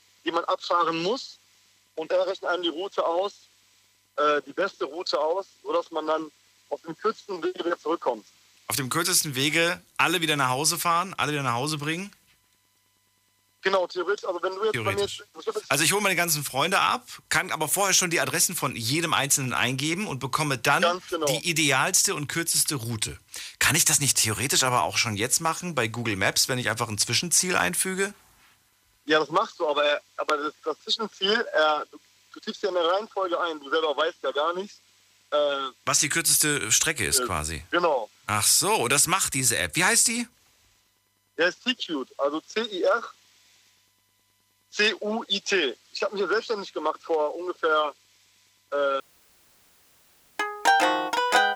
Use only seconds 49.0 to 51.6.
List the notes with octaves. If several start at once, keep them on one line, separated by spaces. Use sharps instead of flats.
G#4
A#4 G5
D#3 F3 F#4
A#4 B4
G#3 B4 F#5 G5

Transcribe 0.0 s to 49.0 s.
die man abfahren muss und er rechnet einem die Route aus, äh, die beste Route aus, sodass man dann auf dem kürzesten Wege wieder zurückkommt. Auf dem kürzesten Wege alle wieder nach Hause fahren, alle wieder nach Hause bringen? Genau, theoretisch. Also wenn du jetzt bei mir jetzt, Also ich hole meine ganzen Freunde ab, kann aber vorher schon die Adressen von jedem Einzelnen eingeben und bekomme dann genau. die idealste und kürzeste Route. Kann ich das nicht theoretisch aber auch schon jetzt machen bei Google Maps, wenn ich einfach ein Zwischenziel einfüge? Ja, das machst du, aber, aber das, das Zwischenziel, äh, du, du tippst ja eine Reihenfolge ein, du selber weißt ja gar nicht. Äh, Was die kürzeste Strecke ist äh, quasi. Genau. Ach so, das macht diese App. Wie heißt die? Der ist C-Cute, also C-I-R C-U-I-T. Ich habe mich ja selbstständig gemacht vor ungefähr äh,